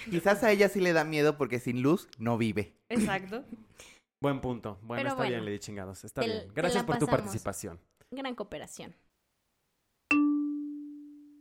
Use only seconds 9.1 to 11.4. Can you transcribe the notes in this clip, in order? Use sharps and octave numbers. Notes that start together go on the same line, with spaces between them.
D4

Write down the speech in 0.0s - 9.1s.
Quizás a ella sí le da miedo porque sin luz no vive. Exacto. Buen punto. Bueno, Pero está bien, Lady Chingados. Está te- bien. Gracias por tu participación. Gran cooperación.